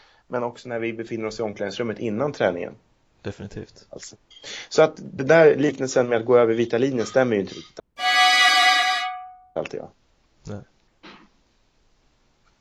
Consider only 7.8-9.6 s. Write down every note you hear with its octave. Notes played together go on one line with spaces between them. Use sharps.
F#5 D6 D#6 G#6 B6